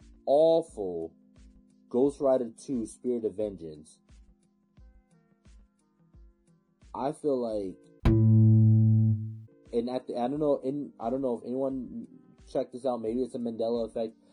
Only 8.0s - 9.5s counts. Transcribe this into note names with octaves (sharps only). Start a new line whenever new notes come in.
A2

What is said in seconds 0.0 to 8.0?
awful Ghost Rider 2 Spirit of Vengeance, I feel like,